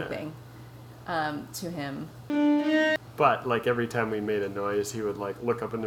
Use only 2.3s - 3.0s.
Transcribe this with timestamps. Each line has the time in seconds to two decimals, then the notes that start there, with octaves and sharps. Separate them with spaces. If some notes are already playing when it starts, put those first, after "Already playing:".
Already playing: D4
2.63 D#4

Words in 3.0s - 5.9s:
But like every time we made a noise, he would like look up in the